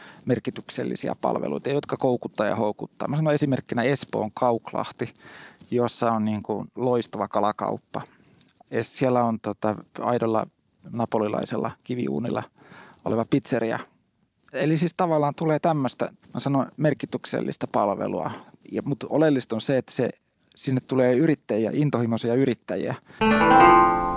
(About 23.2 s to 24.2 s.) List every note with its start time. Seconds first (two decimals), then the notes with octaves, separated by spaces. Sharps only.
23.21 A3
23.31 D4
23.41 E3
23.50 C4
23.60 F3